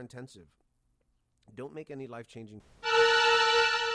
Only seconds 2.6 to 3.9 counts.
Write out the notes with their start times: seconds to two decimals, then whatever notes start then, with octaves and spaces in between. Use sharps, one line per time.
2.81 A#4 A5 E6 F#6